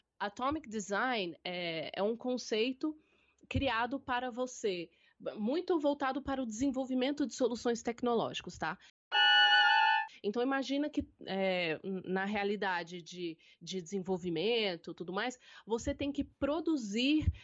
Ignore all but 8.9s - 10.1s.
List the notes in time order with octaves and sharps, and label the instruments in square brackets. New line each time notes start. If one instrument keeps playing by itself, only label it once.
[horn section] G#5 A5 [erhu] F#6